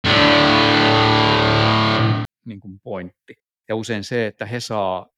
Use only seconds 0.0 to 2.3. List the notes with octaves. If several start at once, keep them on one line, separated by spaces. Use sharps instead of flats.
A2 D4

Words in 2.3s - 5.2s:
niin kuin pointti. Ja usein se, että he saa